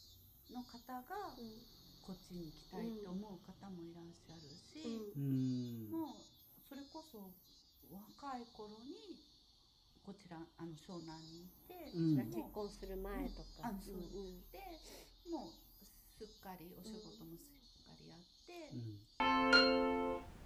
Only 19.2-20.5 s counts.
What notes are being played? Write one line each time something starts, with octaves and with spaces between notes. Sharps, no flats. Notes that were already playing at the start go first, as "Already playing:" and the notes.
Already playing: C4 F4 A4
F6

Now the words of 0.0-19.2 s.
の方がこっちに来たいって思う方もいらっしゃるし、うん。もうそれこそ若い頃にこちらあの湘南にいて、うん。それはもう結婚する前とか、あそう。うんうん。でもうすっかりお仕事もすっかりやって、うん。